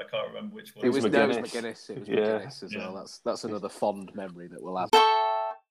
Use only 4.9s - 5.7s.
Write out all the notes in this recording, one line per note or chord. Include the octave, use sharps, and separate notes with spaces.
A4 E5 G5 C#6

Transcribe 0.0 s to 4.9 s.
I can't remember which one. It was no, it was Magennis. Magennis. It was Yeah. Magennis as Yeah. well. That's that's another fond memory that we'll have.